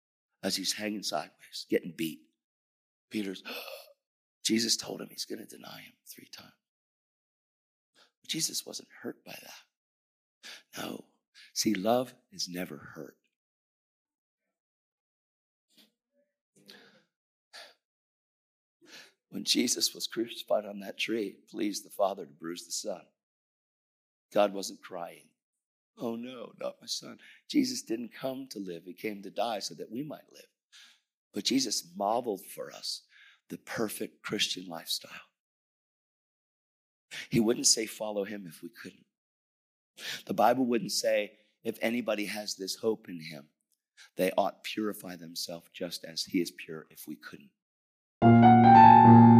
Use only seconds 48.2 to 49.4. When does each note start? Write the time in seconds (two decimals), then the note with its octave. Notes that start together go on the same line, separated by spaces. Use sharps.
48.22 A#2 F5
48.43 F#5
48.64 G5
48.75 A5
48.84 G#5
49.04 A#2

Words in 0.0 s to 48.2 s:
as he's hanging sideways, getting beat. Peter's, Jesus told him he's going to deny him three times. Jesus wasn't hurt by that. No. See, love is never hurt. When Jesus was crucified on that tree, it pleased the Father to bruise the Son. God wasn't crying. Oh no, not my son. Jesus didn't come to live, he came to die so that we might live. But Jesus modeled for us the perfect Christian lifestyle. He wouldn't say follow him if we couldn't. The Bible wouldn't say if anybody has this hope in him, they ought purify themselves just as he is pure if we couldn't